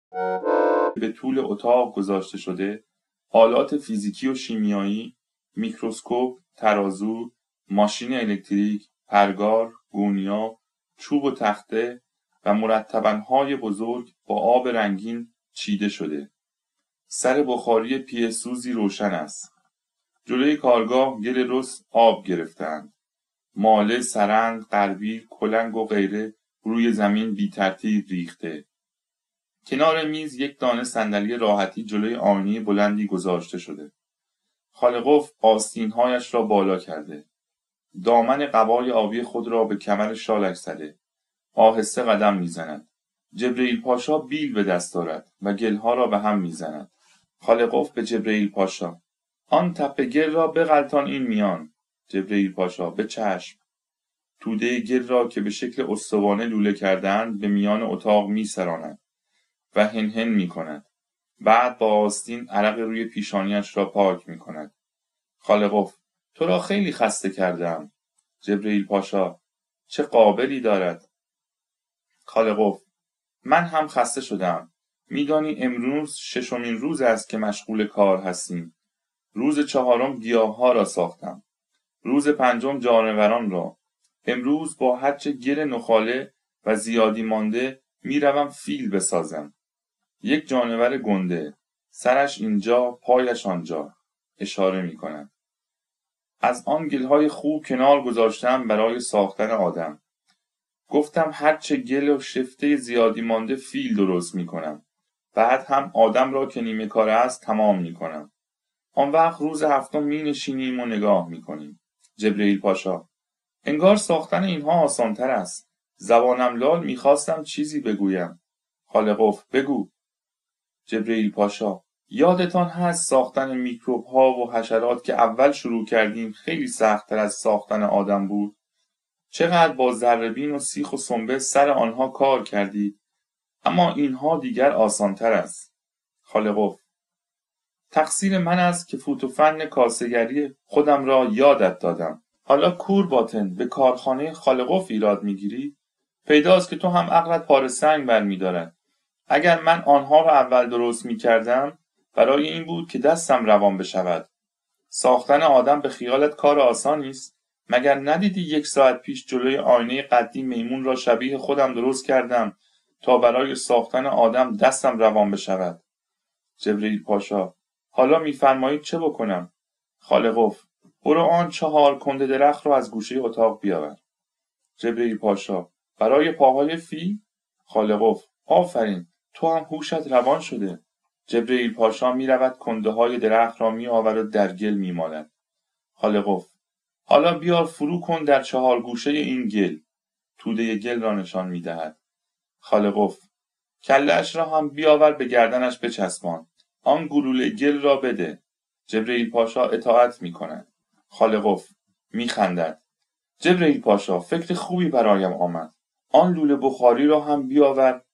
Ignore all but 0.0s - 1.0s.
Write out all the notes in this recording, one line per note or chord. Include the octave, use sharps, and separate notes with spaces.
F#3 A#4 F#5
D4 D#4 F4 A4 B4 C5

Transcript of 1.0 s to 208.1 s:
به طول اتاق گذاشته شده آلات فیزیکی و شیمیایی، میکروسکوپ، ترازو، ماشین الکتریک، پرگار، گونیا، چوب و تخته و مرتبنهای بزرگ با آب رنگین چیده شده. سر بخاری پیه سوزی روشن است. جلوی کارگاه گل رس آب گرفتند. ماله، سرند، غربیل، کلنگ و غیره روی زمین بی ترتیب ریخته. کنار میز یک دانه صندلی راحتی جلوی آینه بلندی گذاشته شده. خالقوف آستینهایش را بالا کرده. دامن قبای آبی خود را به کمر شالش زده. آهسته قدم می‌زند. جبرئیل پاشا بیل به دست دارد و گلها را به هم می‌زند. خالقوف به جبرئیل پاشا. آن تپه گل را بغلطان این میان. جبرئیل پاشا به چشم. توده گل را که به شکل استوانه لوله کردهاند به میان اتاق میسراند و هنهن می‌کند. بعد با آستین عرق روی پیشانیش را پاک می‌کند. خالقوف تو را خیلی خسته کردم جبرئیل پاشا چه قابلی دارد؟ خالقوف من هم خسته شدم میدانی امروز ششمین روز است که مشغول کار هستیم. روز چهارم گیاهها را ساختم. روز پنجم جانوران را. امروز با هرچه گل نخاله و زیادی مانده می‌روم فیل بسازم یک جانور گنده سرش اینجا پایش آنجا اشاره می کند. از آن گلهای خوب کنار گذاشتم برای ساختن آدم گفتم هرچه گل و شفته زیادی مانده فیل درست می کنم. بعد هم آدم را که نیمه کار است تمام می کنم. آن وقت روز هفتم می نشینیم و نگاه می کنیم. جبرئیل پاشا انگار ساختن اینها آسانتر است. زبانم لال می‌خواستم چیزی بگویم. خالقوف بگو. جبرئیل پاشا یادتان هست ساختن میکروب ها و حشرات که اول شروع کردیم خیلی سختتر از ساختن آدم بود چقدر با ذربین و سیخ و سنبه سر آنها کار کردید اما اینها دیگر آسانتر است خالقوف تقصیر من است که فوت و فن کاسگری خودم را یادت دادم حالا کور باطن به کارخانه خالقوف ایراد می‌گیری؟ پیداست که تو هم عقلت پار سنگ برمیدارد اگر من آنها را اول درست می کردم برای این بود که دستم روان بشود. ساختن آدم به خیالت کار آسانی است مگر ندیدی یک ساعت پیش جلوی آینه قدی میمون را شبیه خودم درست کردم تا برای ساختن آدم دستم روان بشود؟ جبریل پاشا حالا میفرمایید چه بکنم؟ خالقوف برو آن چهار کنده درخت را از گوشه اتاق بیاور. جبریل پاشا. برای پاهای فی؟ خالقوف. آفرین تو هم هوشت روان شده. جبریل پاشا می رود کنده های درخت را می آورد در گل می مالد. خالقوف. حالا بیار فرو کن در چهار گوشه این گل. توده گل را نشان می دهد. خالقوف. کلش را هم بیاور به گردنش بچسبان. آن گلوله گل را بده. جبریل پاشا اطاعت می کند خالقوف می خندد جبریل پاشا فکر خوبی برایم آمد. آن لوله بخاری را هم بیاور